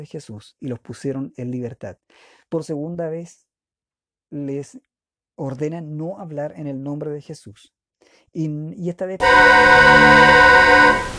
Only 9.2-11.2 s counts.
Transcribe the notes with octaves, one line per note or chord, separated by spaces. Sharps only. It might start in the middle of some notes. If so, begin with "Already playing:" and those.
D2 B4 C5 F#5 A#5 B5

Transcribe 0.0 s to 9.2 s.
de Jesús y los pusieron en libertad. Por segunda vez les ordenan no hablar en el nombre de Jesús. Y, esta vez,